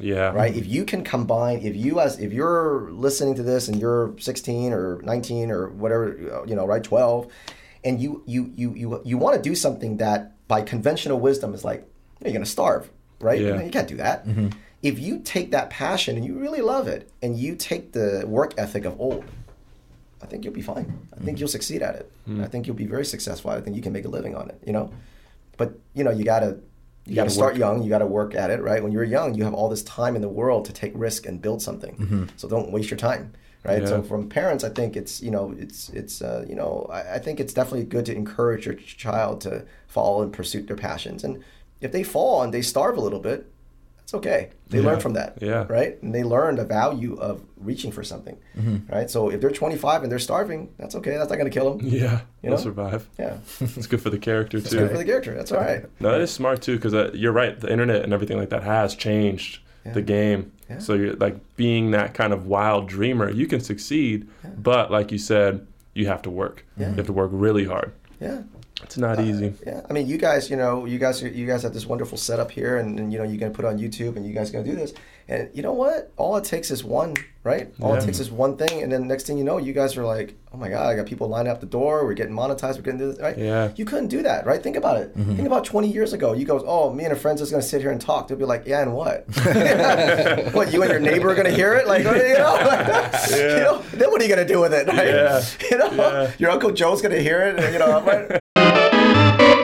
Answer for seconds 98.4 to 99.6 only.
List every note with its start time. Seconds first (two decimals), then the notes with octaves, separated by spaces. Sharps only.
98.56 F3 G3 D#4 F#4 C5 D#5
98.75 A4 D5 E5
98.92 A3 B3 D#4 G#4
99.14 G#2 D4 A5 E6
99.39 B3 C4 D4 B4 C#5 D5